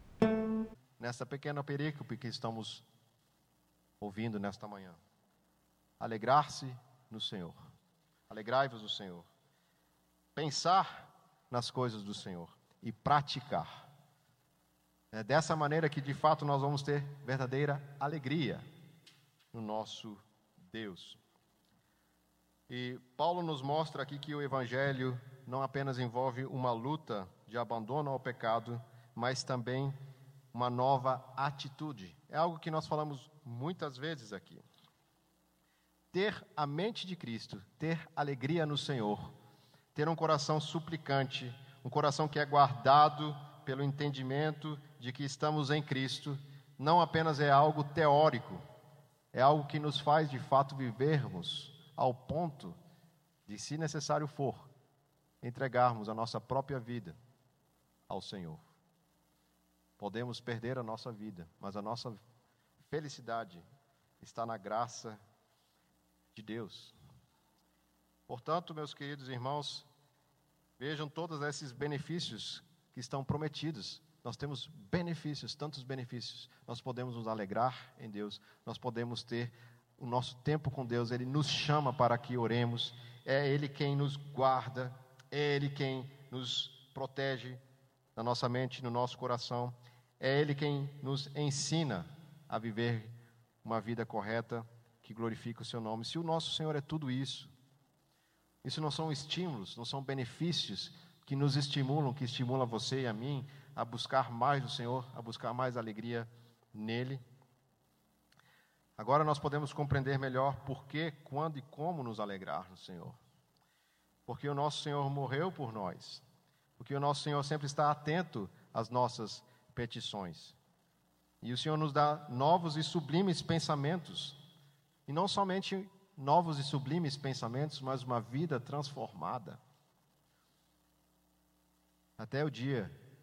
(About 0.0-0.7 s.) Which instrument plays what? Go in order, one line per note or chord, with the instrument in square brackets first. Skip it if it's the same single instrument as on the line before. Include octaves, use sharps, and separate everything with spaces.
[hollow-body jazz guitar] A3